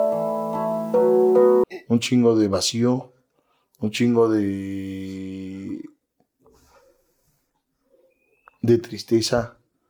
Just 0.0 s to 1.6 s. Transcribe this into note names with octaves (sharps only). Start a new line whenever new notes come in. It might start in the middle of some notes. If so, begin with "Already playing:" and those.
Already playing: A3 E4 D5
E3
A3 E4
F#3 B4
B3 F#4 B4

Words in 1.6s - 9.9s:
un chingo de vacío, un chingo de. de tristeza,